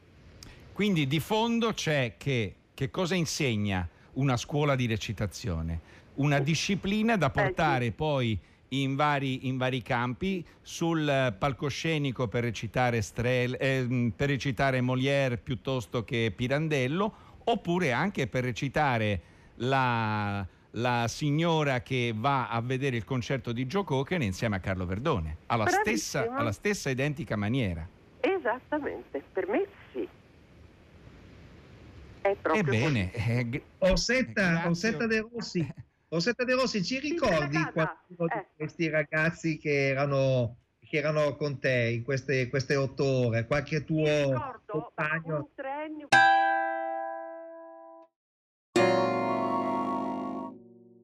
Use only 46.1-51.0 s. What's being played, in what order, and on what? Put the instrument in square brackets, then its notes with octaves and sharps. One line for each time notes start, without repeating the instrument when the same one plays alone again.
[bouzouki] E4 G5
[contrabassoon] G#1 [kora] A#2 F#3 [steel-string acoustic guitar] F4 [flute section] E5 A#5 C#6